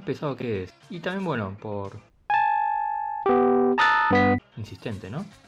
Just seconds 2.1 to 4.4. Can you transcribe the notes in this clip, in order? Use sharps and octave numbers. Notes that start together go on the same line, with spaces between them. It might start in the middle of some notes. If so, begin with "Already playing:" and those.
G#5 A5
B3 G4
A5 A#5 D#6 E6 F#6 A6
G2 B3 B6